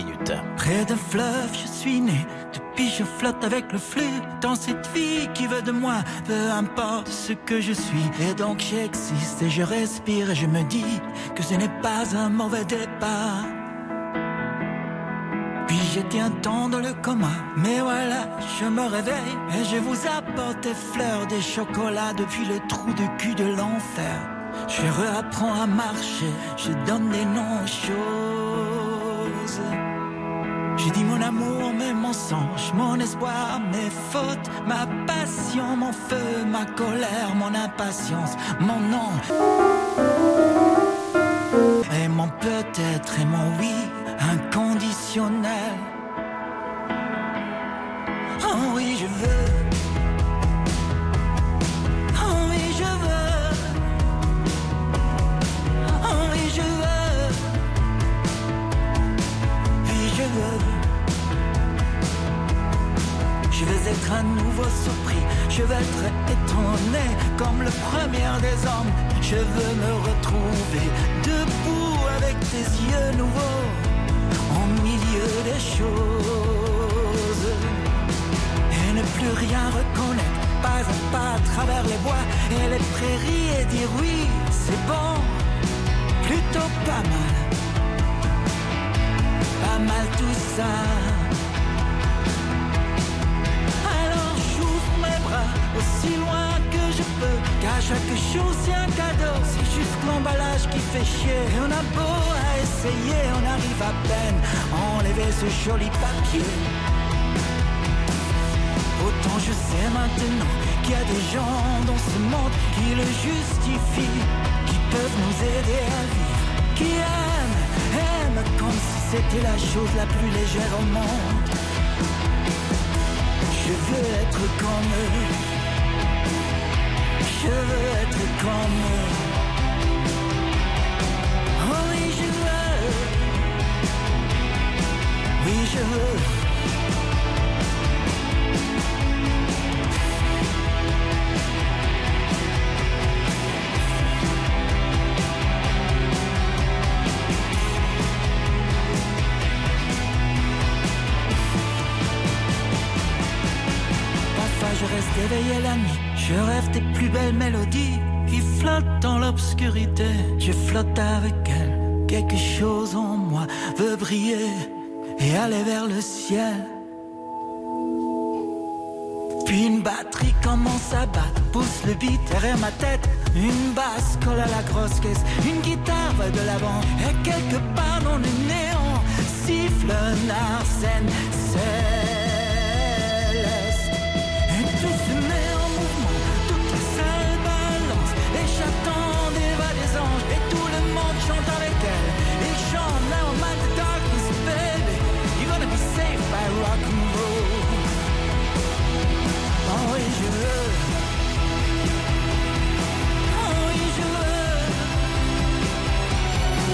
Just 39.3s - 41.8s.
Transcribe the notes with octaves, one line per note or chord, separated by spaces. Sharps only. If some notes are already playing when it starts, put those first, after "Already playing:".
Already playing: D#4 F4
F#4 G#4
F4 G4
C4 D4
D4 E4
D#4 F4
E4 F#4
F4 G4
D#4 F4
A#3 C4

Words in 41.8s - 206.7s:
et mon peut-être et mon oui inconditionnel. Oh oui, je veux. Je veux être un nouveau surpris. Je veux être étonné comme le premier des hommes. Je veux me retrouver debout avec tes yeux nouveaux au milieu des choses et ne plus rien reconnaître, pas à pas à travers les bois et les prairies et dire oui, c'est bon, plutôt pas mal, mal tout ça. Alors j'ouvre mes bras aussi loin que je peux, car chaque chose c'est un cadeau, c'est juste l'emballage qui fait chier. On a beau à essayer, on arrive à peine à enlever ce joli papier. Autant je sais maintenant qu'il y a des gens dans ce monde qui le justifient, qui peuvent nous aider à vivre, comme si c'était la chose la plus légère au monde. Je veux être comme eux, je veux être comme eux. Oh oui, je veux, oui, je veux. Je reste éveillé la nuit, je rêve des plus belles mélodies qui flottent dans l'obscurité. Je flotte avec elle, quelque chose en moi veut briller et aller vers le ciel. Puis une batterie commence à battre, pousse le beat derrière ma tête. Une basse colle à la grosse caisse, une guitare va de l'avant. Et quelque part dans le néant, siffle un arsène.